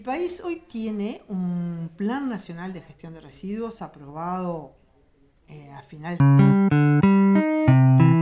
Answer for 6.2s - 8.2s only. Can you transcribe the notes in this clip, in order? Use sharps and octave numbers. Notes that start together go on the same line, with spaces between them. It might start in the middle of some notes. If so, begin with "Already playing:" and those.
Already playing: C#3
G3
D3
G3
D#4
C3
E3